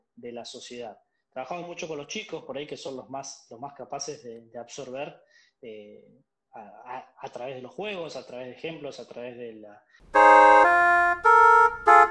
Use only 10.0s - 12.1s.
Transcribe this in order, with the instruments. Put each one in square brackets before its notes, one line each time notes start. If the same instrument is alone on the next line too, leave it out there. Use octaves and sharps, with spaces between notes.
[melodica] D#4 G#4 C5 C#5
F4
A4 A#4
F4 G#4 A4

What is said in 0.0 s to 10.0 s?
de, la sociedad. Trabajamos mucho con los chicos, por ahí que son los más, los más capaces de, absorber eh, a, través de los juegos, a través de ejemplos, a través de la,